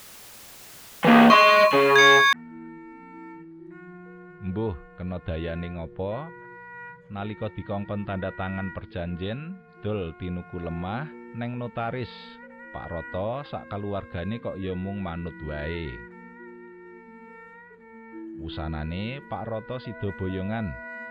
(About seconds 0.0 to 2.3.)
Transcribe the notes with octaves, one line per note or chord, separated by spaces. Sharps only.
E3 A#3
D#5 C6 C#6
C#3
G#6 C#7